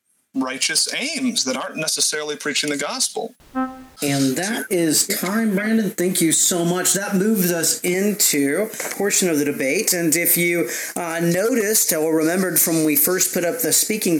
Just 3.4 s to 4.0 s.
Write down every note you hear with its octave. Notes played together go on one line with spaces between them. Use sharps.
C4